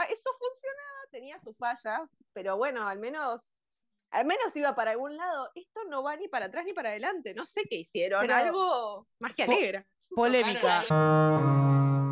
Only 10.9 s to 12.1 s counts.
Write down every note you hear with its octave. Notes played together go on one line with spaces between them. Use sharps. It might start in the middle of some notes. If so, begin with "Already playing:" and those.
Already playing: D#3
C#3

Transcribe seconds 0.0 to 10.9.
Eso funcionaba, tenía sus fallas, pero bueno, al menos. Al menos iba para algún lado. Esto no va ni para atrás ni para adelante. No sé qué hicieron. Pero- algo más que alegra. Polémica.